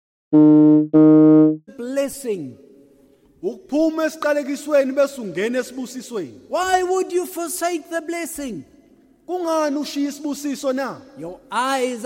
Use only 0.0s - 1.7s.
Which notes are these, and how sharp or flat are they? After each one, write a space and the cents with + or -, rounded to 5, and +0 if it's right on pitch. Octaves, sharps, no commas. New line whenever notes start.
D#3 -40
D#3 -10